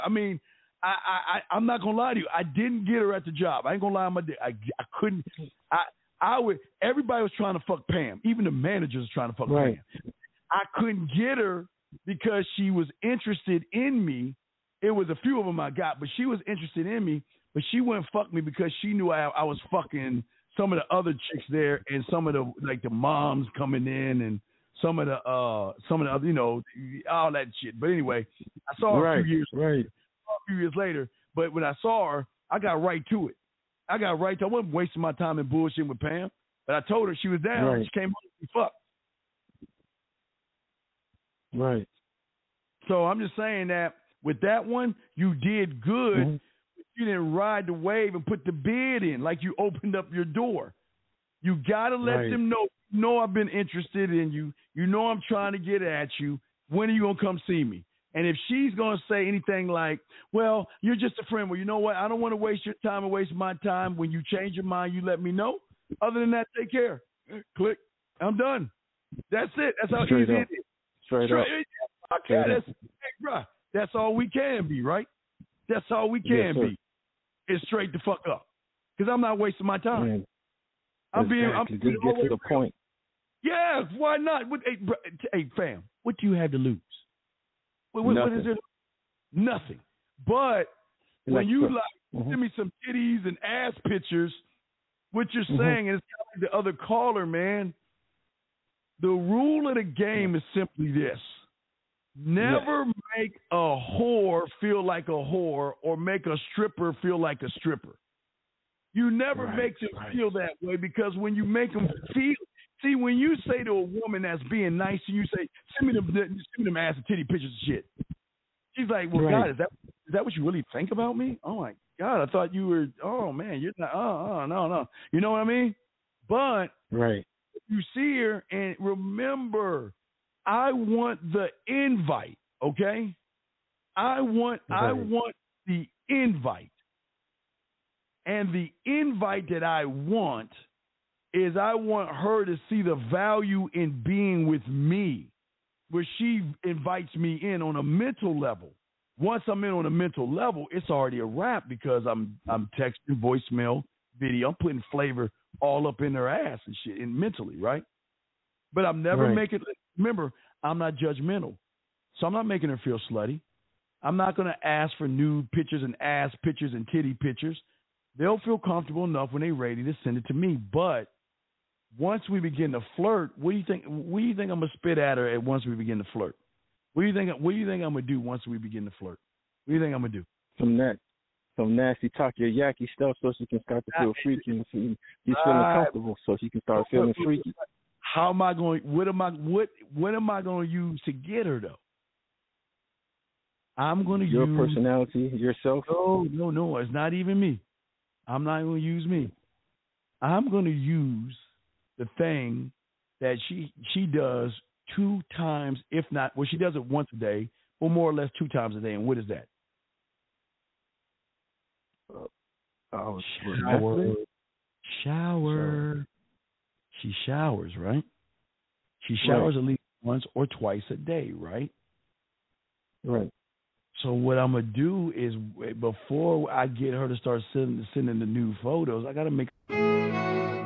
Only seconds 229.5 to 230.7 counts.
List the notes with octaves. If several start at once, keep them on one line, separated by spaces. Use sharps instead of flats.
A2 E3 G#4
F#4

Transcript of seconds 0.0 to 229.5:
I mean, I, I, I I'm not gonna lie to you. I didn't get her at the job. I ain't gonna lie my. I, I couldn't. I I would. Everybody was trying to fuck Pam. Even the managers trying to fuck Right. Pam. I couldn't get her because she was interested in me. It was a few of them I got, but she was interested in me. But she wouldn't fuck me because she knew I, I was fucking some of the other chicks there and some of the like the moms coming in and some of the uh some of the other you know all that shit. But anyway, I saw her a few years Right. a few years later. But when I saw her, I got right to it. I got right to I wasn't wasting my time in bullshit with Pam. But I told her she was down. Right. She came home and she fucked. Right. So I'm just saying that with that one, you did good. Mhm. You didn't ride the wave and put the bid in like you opened up your door. You gotta let Right. them know. You know I've been interested in you. You know I'm trying to get at you. When are you gonna come see me? And if she's gonna say anything like, "Well, you're just a friend," well, you know what? I don't want to waste your time and waste my time. When you change your mind, you let me know. Other than that, take care. Click. I'm done. That's it. That's how Straight easy up. it is. Straight up. Straight, okay, Straight that's, up. hey, bruh, that's all we can be, right? That's all we can Yes, be. Is straight the fuck up. Because I'm not wasting my time. Man, I'm being, I'm exactly. being Just get to the point. Yeah, why not? What, hey, bro, hey, fam, what do you have to lose? What, what, what is Nothing. it? Nothing. But when Like, you like mhm. send me some titties and ass pictures, what you're Mhm. saying is kind of like the other caller, man. The rule of the game is simply this. Never make a whore feel like a whore or make a stripper feel like a stripper. You never Right, make them right. feel that way because when you make them feel, see, when you say to a woman that's being nice and you say, send me them, send me them ass and titty pictures and shit. She's like, well, Right. God, is that is that what you really think about me? Oh my God, I thought you were. Oh man, you're not. Oh, oh no, no. You know what I mean? But Right. You see her and remember, I want the invite. Okay, I want I want the invite, and the invite that I want is I want her to see the value in being with me, where she invites me in on a mental level. Once I'm in on a mental level, it's already a wrap because I'm I'm texting, voicemail, video. I'm putting flavor all up in their ass and shit, and mentally, right? But I'm never Right. making. Remember, I'm not judgmental. So I'm not making her feel slutty. I'm not going to ask for nude pictures and ass pictures and titty pictures. They'll feel comfortable enough when they're ready to send it to me. But once we begin to flirt, what do you think? What do you think I'm gonna spit at her at once we begin to flirt? What do you think? What do you think I'm gonna do once we begin to flirt? What do you think I'm gonna do? Some that, some nasty talk, your yucky stuff, so she can start to feel freaky and see she's feeling comfortable, so she can start feeling freaky. How am I going? What am I? What? What am I going to use to get her though? I'm going to Your use your personality, yourself. No, no, no. It's not even me. I'm not going to use me. I'm going to use the thing that she she does two times, if not, well, she does it once a day, or more or less two times a day. And what is that? Oh, Shower. Shower. She showers, right? She showers at least once or twice a day, right? Right. So what I'm gonna do is eh, before I get her to start sending sending the new photos, I gotta make